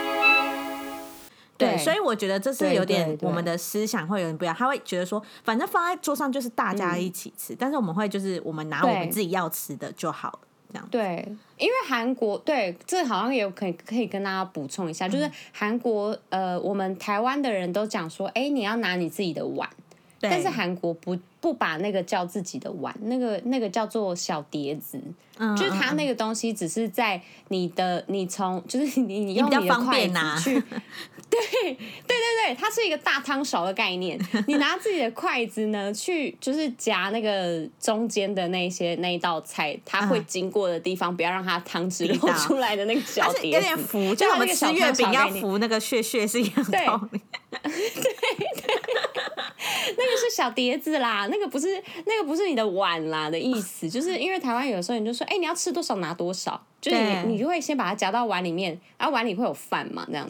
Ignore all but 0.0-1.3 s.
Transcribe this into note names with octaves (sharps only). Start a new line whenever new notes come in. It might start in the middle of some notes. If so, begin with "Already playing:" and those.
Already playing: C#4 E4 G#4
E6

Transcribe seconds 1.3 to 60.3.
对，对，所以我觉得这是有点我们的思想会有点不一样。他会觉得说，反正放在桌上就是大家一起吃，嗯、但是我们会就是我们拿我们自己要吃的就好了。对，因为韩国对这好像也有可以可以跟大家补充一下，嗯、就是韩国呃，我们台湾的人都讲说，哎，你要拿你自己的碗，但是韩国不不把那个叫自己的碗，那个那个叫做小碟子，嗯、就是它那个东西只是在你的你从就是你你用你的筷子去。对对对对，它是一个大汤勺的概念。你拿自己的筷子呢，去就是夹那个中间的那些那一道菜，它会经过的地方，不要让它汤汁流出来的那个小碟子，有点浮，就我们吃月饼要浮那个屑屑是一样的道理。对对对，那个是小碟子啦，那个不是那个不是你的碗啦的意思， 就是因为台湾有时候你就说，哎，你要吃多少拿多少。就是你，你就会先把它夹到碗里面，然后碗里会有饭嘛，这样子。